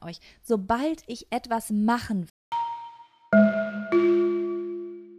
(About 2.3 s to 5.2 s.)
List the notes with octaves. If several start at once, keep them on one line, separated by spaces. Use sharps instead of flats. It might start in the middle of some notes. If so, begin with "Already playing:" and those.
A#5
G#3
F4